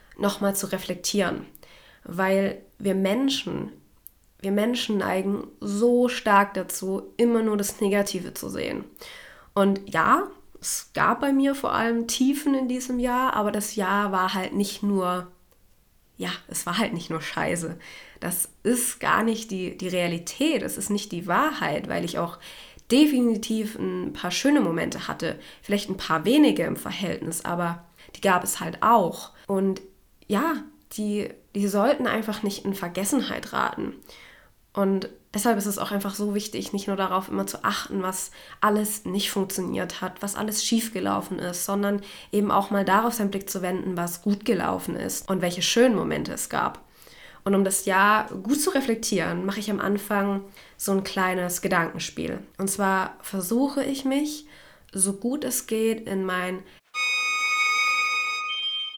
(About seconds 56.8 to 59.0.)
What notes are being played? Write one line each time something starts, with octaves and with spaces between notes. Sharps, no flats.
D#6 C#7
G7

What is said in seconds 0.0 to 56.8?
nochmal zu reflektieren. Weil wir Menschen, wir Menschen neigen so stark dazu, immer nur das Negative zu sehen. Und ja, es gab bei mir vor allem Tiefen in diesem Jahr, aber das Jahr war halt nicht nur, ja, es war halt nicht nur Scheiße. Das ist gar nicht die, die Realität, es ist nicht die Wahrheit, weil ich auch definitiv ein paar schöne Momente hatte, vielleicht ein paar wenige im Verhältnis, aber die gab es halt auch. Und ja, die, die sollten einfach nicht in Vergessenheit raten. Und deshalb ist es auch einfach so wichtig, nicht nur darauf immer zu achten, was alles nicht funktioniert hat, was alles schiefgelaufen ist, sondern eben auch mal darauf seinen Blick zu wenden, was gut gelaufen ist und welche schönen Momente es gab. Und um das Jahr gut zu reflektieren, mache ich am Anfang so ein kleines Gedankenspiel. Und zwar versuche ich mich, so gut es geht, in mein